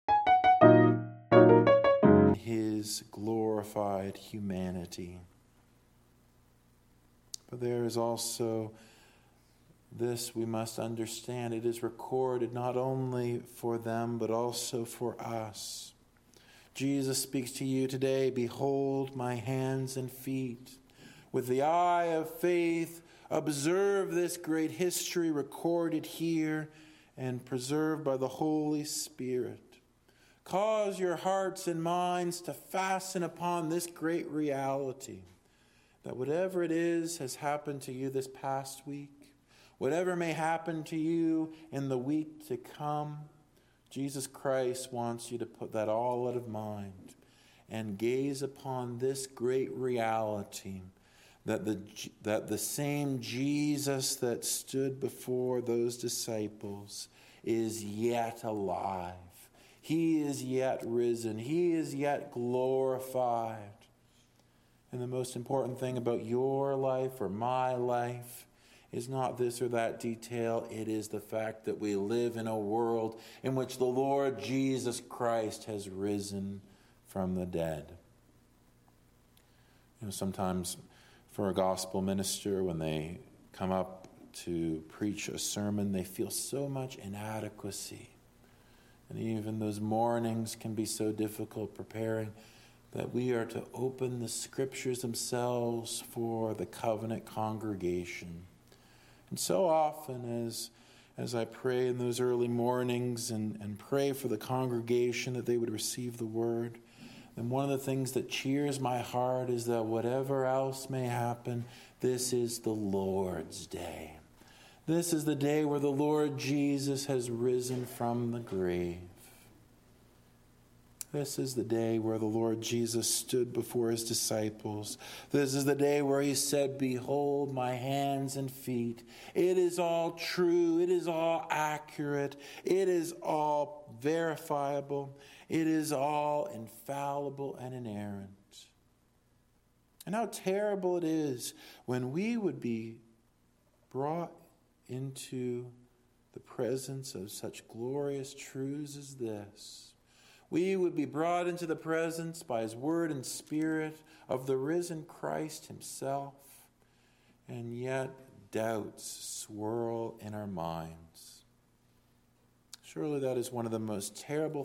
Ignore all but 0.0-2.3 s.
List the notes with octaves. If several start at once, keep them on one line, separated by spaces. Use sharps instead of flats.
G#5
F#5
F#5
A#2 F#3 D#4 D#5
A#2 F#3 D#4 C#5
A#4
C#5
C#5
F#2 C#3 G#3 D#4